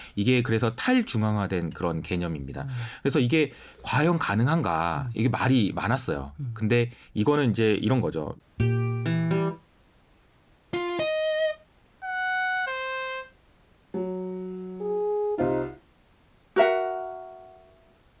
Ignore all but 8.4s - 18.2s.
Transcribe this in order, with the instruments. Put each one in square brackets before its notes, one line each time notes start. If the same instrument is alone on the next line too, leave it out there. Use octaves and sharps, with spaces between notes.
[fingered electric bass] A#2 [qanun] G4
[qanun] E3
G3
[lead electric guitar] F4
D#5
[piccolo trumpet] F#5
C5
[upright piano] F#3
[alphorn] G#4
[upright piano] C2 C4 F4 [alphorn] D#4
[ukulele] F#4 A#4 E5 F#5